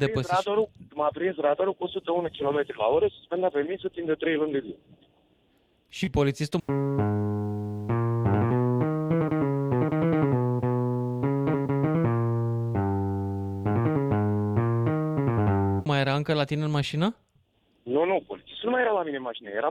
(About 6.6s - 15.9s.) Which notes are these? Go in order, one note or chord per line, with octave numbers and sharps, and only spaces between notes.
C#3
G#2
A#2
G2
G#2
A#2
B2
D#3
E3
D#3
D#3
C#3
B2
D#3
D#3
E3
D#3
C#3
B2
B2
C#3
D#3
C#3
C#3
D#3
E3
A#2
G2
G#2
A#2
D#3
C#3
G#2
A#2
D#3
C#3
A#2
G#2
G2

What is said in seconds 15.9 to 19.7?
mai era încă la tine în mașină? Nu, nu, polițistul nu mai era la mine în mașină, era